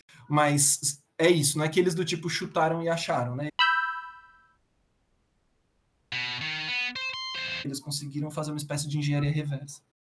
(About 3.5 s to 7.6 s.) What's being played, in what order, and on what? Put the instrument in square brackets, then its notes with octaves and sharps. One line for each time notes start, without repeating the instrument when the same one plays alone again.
[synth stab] B5 E6 G6
[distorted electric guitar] B2
D#3
B3
C5
C6
E2 C5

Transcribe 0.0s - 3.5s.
Mas é isso, não é que eles do tipo chutaram e acharam, né?